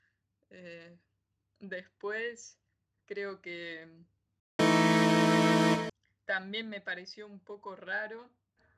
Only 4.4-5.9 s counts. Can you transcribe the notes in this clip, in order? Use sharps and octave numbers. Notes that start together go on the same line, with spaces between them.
E3 A3 D#4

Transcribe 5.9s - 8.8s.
también me pareció un poco raro